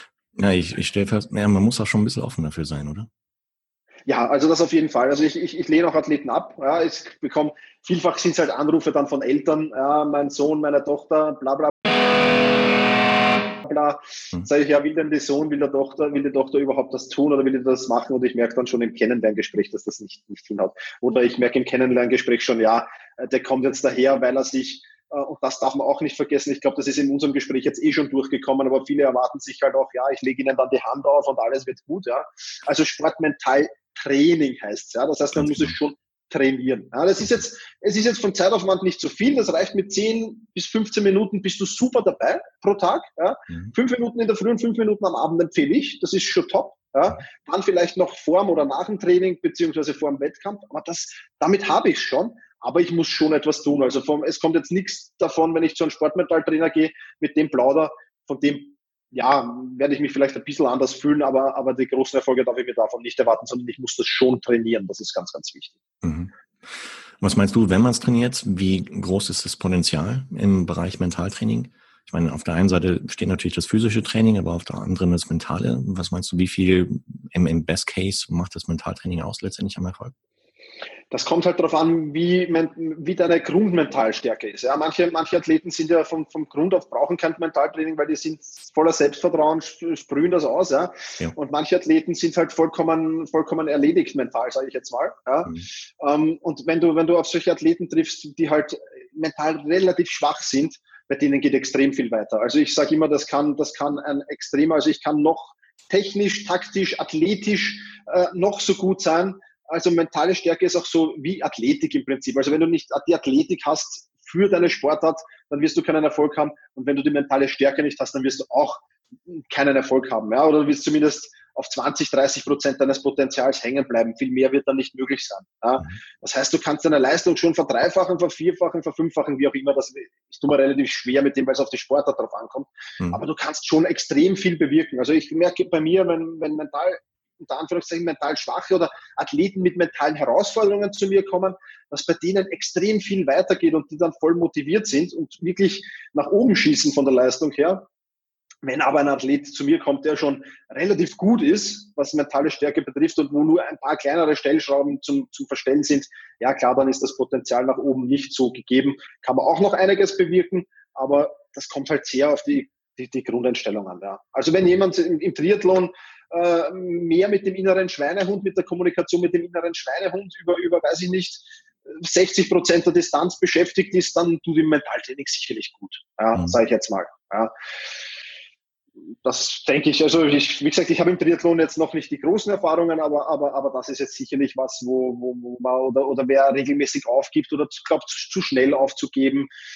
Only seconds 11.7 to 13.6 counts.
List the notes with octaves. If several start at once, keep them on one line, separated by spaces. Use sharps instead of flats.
G#3 B3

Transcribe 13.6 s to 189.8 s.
bla. Hm. Sage ich, ja, will denn die Sohn, will der Tochter, will die Tochter überhaupt das tun oder will die das machen? Und ich merke dann schon im Kennenlerngespräch, dass das nicht, nicht hinhaut. Oder ich merke im Kennenlerngespräch schon, ja, der kommt jetzt daher, weil er sich äh, und das darf man auch nicht vergessen. Ich glaube, das ist in unserem Gespräch jetzt eh schon durchgekommen, aber viele erwarten sich halt auch, ja, ich lege ihnen dann die Hand auf und alles wird gut, ja. Also Sportmental Training heißt ja. Das heißt, man muss es schon trainieren. Ja, das ist jetzt, es ist jetzt von Zeitaufwand nicht so viel. Das reicht mit 10 bis 15 Minuten bist du super dabei pro Tag. Ja. Mhm. Fünf Minuten in der Früh und fünf Minuten am Abend empfehle ich. Das ist schon top. Ja. Dann vielleicht noch vorm oder nach dem Training beziehungsweise vor dem Wettkampf. Aber das, damit habe ich schon. Aber ich muss schon etwas tun. Also vom, es kommt jetzt nichts davon, wenn ich zu einem Sportmetalltrainer gehe, mit dem Plauder, von dem ja, werde ich mich vielleicht ein bisschen anders fühlen, aber, aber die großen Erfolge darf ich mir davon nicht erwarten, sondern ich muss das schon trainieren. Das ist ganz, ganz wichtig. Mhm. Was meinst du, wenn man es trainiert, wie groß ist das Potenzial im Bereich Mentaltraining? Ich meine, auf der einen Seite steht natürlich das physische Training, aber auf der anderen das Mentale. Was meinst du, wie viel im, im Best Case macht das Mentaltraining aus letztendlich am Erfolg? Das kommt halt darauf an, wie, wie deine Grundmentalstärke ist. Ja, manche, manche Athleten sind ja vom, vom Grund auf brauchen kein Mentaltraining, weil die sind voller Selbstvertrauen, sprühen das aus. Ja? ja. Und manche Athleten sind halt vollkommen, vollkommen erledigt mental, sage ich jetzt mal. Ja? Mhm. Ähm, und wenn du, wenn du auf solche Athleten triffst, die halt mental relativ schwach sind, bei denen geht extrem viel weiter. Also ich sage immer, das kann, das kann ein extremer, also ich kann noch technisch, taktisch, athletisch äh, noch so gut sein, also mentale Stärke ist auch so wie Athletik im Prinzip. Also wenn du nicht die Athletik hast für deine Sportart, dann wirst du keinen Erfolg haben. Und wenn du die mentale Stärke nicht hast, dann wirst du auch keinen Erfolg haben. Ja? Oder du wirst zumindest auf 20, 30 Prozent deines Potenzials hängen bleiben. Viel mehr wird dann nicht möglich sein. Ja? Mhm. Das heißt, du kannst deine Leistung schon verdreifachen, vervierfachen, verfünffachen, wie auch immer. Das ist immer relativ schwer mit dem, weil es auf die Sportart drauf ankommt. Mhm. Aber du kannst schon extrem viel bewirken. Also ich merke bei mir, wenn, wenn mental unter Anführungszeichen mental schwache oder Athleten mit mentalen Herausforderungen zu mir kommen, dass bei denen extrem viel weitergeht und die dann voll motiviert sind und wirklich nach oben schießen von der Leistung her. Wenn aber ein Athlet zu mir kommt, der schon relativ gut ist, was mentale Stärke betrifft und wo nur ein paar kleinere Stellschrauben zum, zum Verstellen sind, ja klar, dann ist das Potenzial nach oben nicht so gegeben. Kann man auch noch einiges bewirken, aber das kommt halt sehr auf die, die, die Grundeinstellung an. Ja. Also wenn jemand im, im Triathlon äh, mehr mit dem inneren Schweinehund, mit der Kommunikation mit dem inneren Schweinehund über, über weiß ich nicht, 60 Prozent der Distanz beschäftigt ist, dann tut ihm Mentaltraining sicherlich gut, ja, mhm. sage ich jetzt mal. Ja das denke ich, also ich, wie gesagt, ich habe im Triathlon jetzt noch nicht die großen Erfahrungen, aber, aber, aber das ist jetzt sicherlich was, wo, wo, wo man oder, oder wer regelmäßig aufgibt oder glaubt, zu, zu schnell aufzugeben.